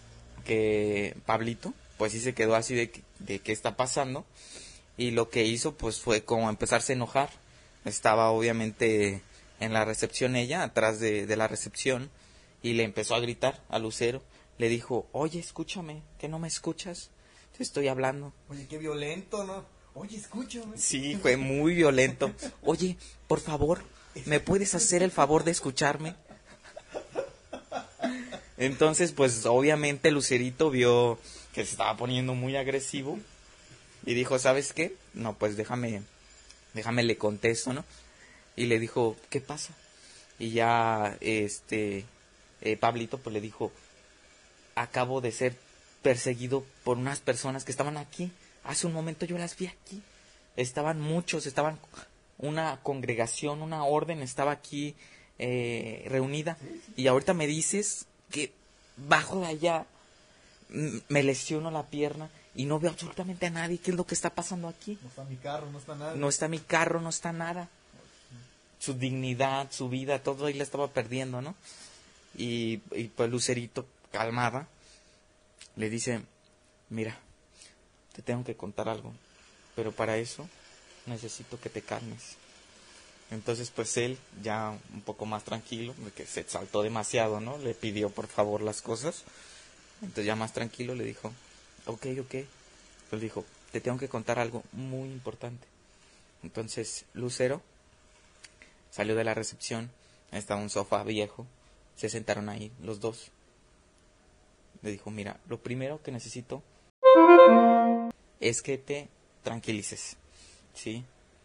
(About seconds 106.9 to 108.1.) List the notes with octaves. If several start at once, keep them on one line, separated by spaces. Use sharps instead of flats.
C5
E4
F4
C5
A#3